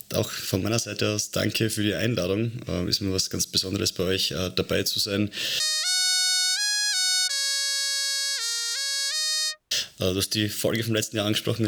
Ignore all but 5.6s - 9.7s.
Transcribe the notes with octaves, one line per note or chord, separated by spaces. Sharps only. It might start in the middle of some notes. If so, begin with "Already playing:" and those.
Already playing: D#5
F#5
G#5
F#5
C#5
A#4
C#5
D#5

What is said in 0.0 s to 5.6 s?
auch von meiner Seite aus danke für die Einladung. Äh, ist mir was ganz Besonderes bei euch dabei zu sein.